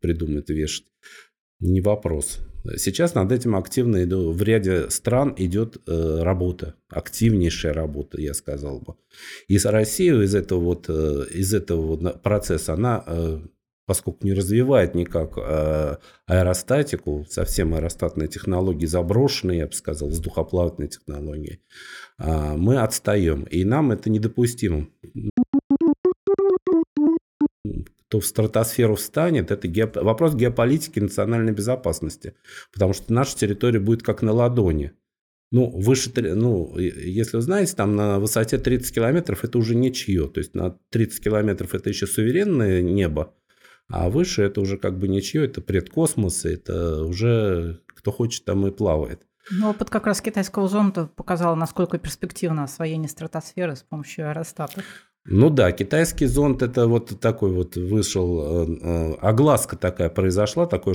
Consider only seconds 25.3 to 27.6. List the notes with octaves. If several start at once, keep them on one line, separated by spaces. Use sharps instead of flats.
B3
C#4
C#4
E4
D4
F#4
G4
G4
F#4
F#4
E4
D4
E4
D4